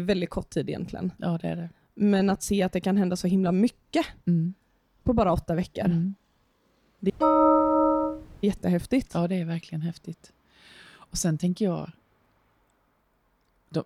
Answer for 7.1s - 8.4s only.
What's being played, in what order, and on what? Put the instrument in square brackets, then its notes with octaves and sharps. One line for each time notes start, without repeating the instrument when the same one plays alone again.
[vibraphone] D#4 C#5 D#5 A#5 D#6 E6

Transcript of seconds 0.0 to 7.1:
väldigt kort tid egentligen. Ja, det är det. Men att se att det kan hända så himla mycket Mm. på bara åtta veckor, Mm. det